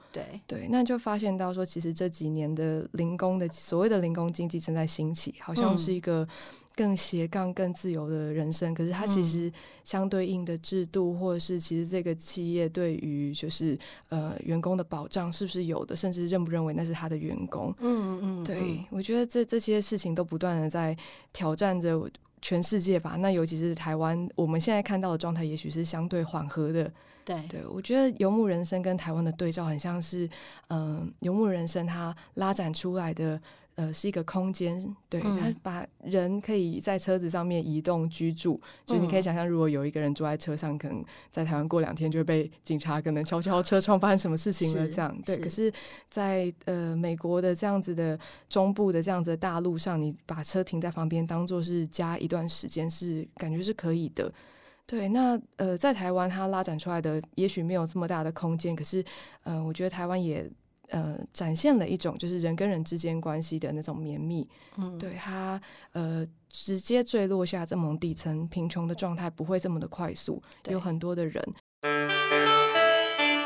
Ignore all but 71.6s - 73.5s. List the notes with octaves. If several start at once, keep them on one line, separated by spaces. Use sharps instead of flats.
D3
G4
D3
A4
E4
D4